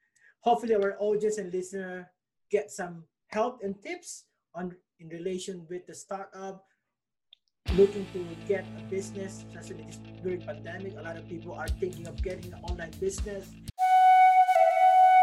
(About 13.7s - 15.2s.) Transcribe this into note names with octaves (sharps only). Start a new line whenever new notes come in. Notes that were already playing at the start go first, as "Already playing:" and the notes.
F#5
F#5
E5
F#5